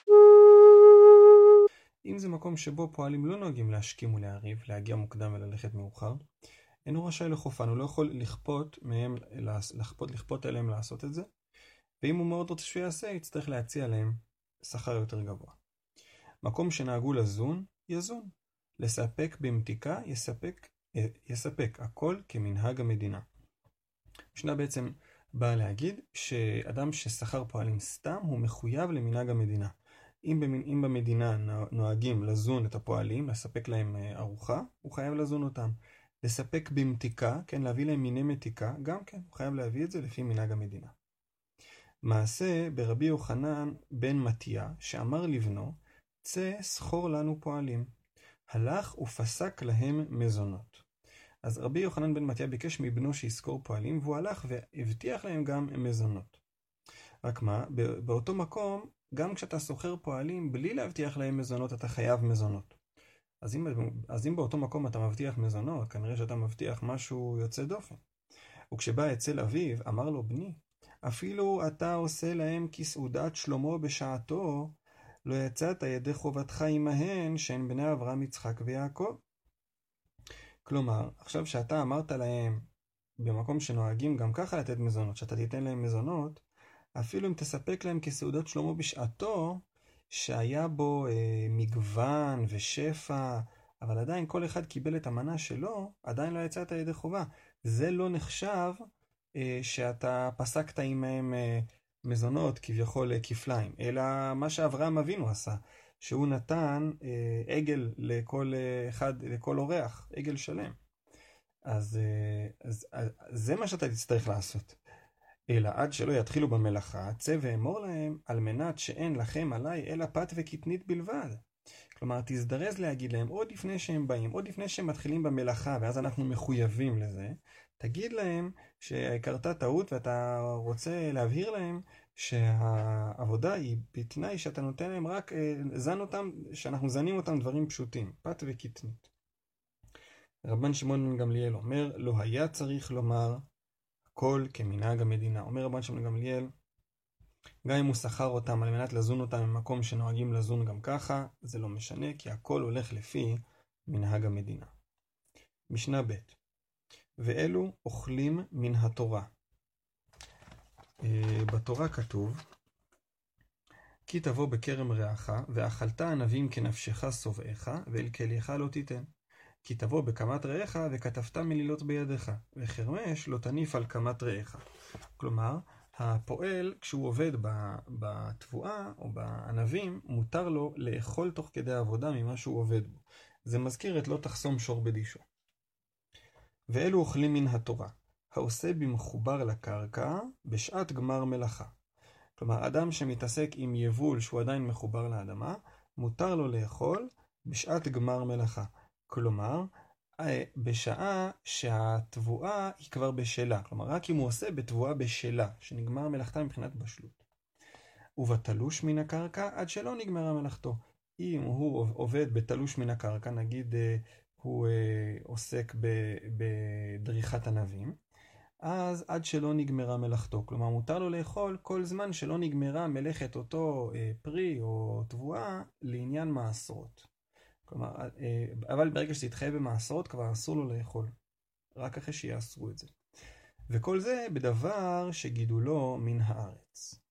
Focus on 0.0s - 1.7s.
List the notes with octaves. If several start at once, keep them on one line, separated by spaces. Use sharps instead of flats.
G#4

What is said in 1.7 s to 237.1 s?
אם זה מקום שבו פועלים לא נוהגים להשכים ולהעריב, להגיע מוקדם וללכת מאוחר, אינו רשאי לחופן, הוא לא יכול לכפות מהם, לכפות, לכפות עליהם לעשות את זה, ואם הוא מאוד רוצה שהוא יעשה, יצטרך להציע להם שכר יותר גבוה. מקום שנהגו לזון, יזון. לספק במתיקה, יספק, יספק. הכל כמנהג המדינה. משנה בעצם באה להגיד שאדם ששכר פועלים סתם, הוא מחויב למנהג המדינה. אם, במ... אם במדינה נוהגים לזון את הפועלים, לספק להם אה, ארוחה, הוא חייב לזון אותם. לספק במתיקה, כן, להביא להם מיני מתיקה, גם כן, הוא חייב להביא את זה לפי מנהג המדינה. מעשה ברבי יוחנן בן מתיה, שאמר לבנו, צא סחור לנו פועלים. הלך ופסק להם מזונות. אז רבי יוחנן בן מתיה ביקש מבנו שישכור פועלים, והוא הלך והבטיח להם גם מזונות. רק מה, באותו מקום, גם כשאתה שוכר פועלים בלי להבטיח להם מזונות, אתה חייב מזונות. אז אם, אז אם באותו מקום אתה מבטיח מזונות, כנראה שאתה מבטיח משהו יוצא דופן. וכשבא אצל אביו, אמר לו, בני, אפילו אתה עושה להם כסעודת שלמה בשעתו, לא יצאת ידי חובתך עמהן, שהן בני אברהם, יצחק ויעקב. כלומר, עכשיו שאתה אמרת להם, במקום שנוהגים גם ככה לתת מזונות, שאתה תיתן להם מזונות, אפילו אם תספק להם כסעודת שלמה בשעתו, שהיה בו אה, מגוון ושפע, אבל עדיין כל אחד קיבל את המנה שלו, עדיין לא יצאת ידי חובה. זה לא נחשב שאתה פסקת עמהם אה, מזונות כביכול אה, כפליים, אלא מה שאברהם אבינו עשה, שהוא נתן עגל לכל אחד, לכל אורח, עגל שלם. אז, אז, אז זה מה שאתה תצטרך לעשות. אלא עד שלא יתחילו במלאכה, צא ואמור להם, על מנת שאין לכם עליי אלא פת וקטנית בלבד. כלומר, תזדרז להגיד להם עוד לפני שהם באים, עוד לפני שהם מתחילים במלאכה, ואז אנחנו מחויבים לזה, תגיד להם שקרתה טעות ואתה רוצה להבהיר להם שהעבודה היא בתנאי שאתה נותן להם רק, אה, זן אותם, שאנחנו זנים אותם דברים פשוטים, פת וקטנית. רבן שמעון בן גמליאל אומר, לא היה צריך לומר הכל כמנהג המדינה. אומר רבן שמעון בן גמליאל, גם אם הוא שכר אותם על מנת לזון אותם במקום שנוהגים לזון גם ככה, זה לא משנה, כי הכל הולך לפי מנהג המדינה. משנה ב' ואלו אוכלים מן התורה. אה, בתורה כתוב, כי תבוא בכרם רעך, ואכלת ענבים כנפשך שובעך, ואל כליך לא תיתן. כי תבוא בקמת רעך, וכתבת מלילות בידיך, וחרמש לא תניף על קמת רעך. כלומר, הפועל, כשהוא עובד בתבואה או בענבים, מותר לו לאכול תוך כדי עבודה ממה שהוא עובד בו. זה מזכיר את לא תחסום שור בדישו. ואלו אוכלים מן התורה, העושה במחובר לקרקע בשעת גמר מלאכה. כלומר, אדם שמתעסק עם יבול שהוא עדיין מחובר לאדמה, מותר לו לאכול בשעת גמר מלאכה. כלומר, בשעה שהתבואה היא כבר בשלה. כלומר, רק אם הוא עושה בתבואה בשלה, שנגמר מלאכתה מבחינת בשלות. ובתלוש מן הקרקע עד שלא נגמרה מלאכתו. אם הוא עובד בתלוש מן הקרקע, נגיד אה, הוא אה, עוסק בדריכת ענבים, אז עד שלא נגמרה מלאכתו. כלומר, מותר לו לאכול כל זמן שלא נגמרה מלאכת אותו אה, פרי או תבואה לעניין מעשרות. כלומר, אה, אבל ברגע שזה יתחייב במעשרות, כבר אסור לו לאכול. רק אחרי שיאסרו את זה. וכל זה בדבר שגידולו מן הארץ.